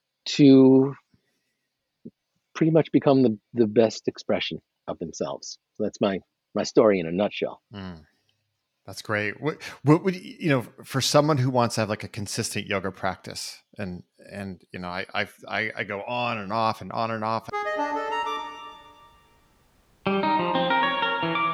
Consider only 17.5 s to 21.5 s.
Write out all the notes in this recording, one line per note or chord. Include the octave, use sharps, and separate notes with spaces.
G#4
D#5
D4
A4
A#5
D6
G3
D#4
F3
C4
A#4
C#5
A#4
E3
D6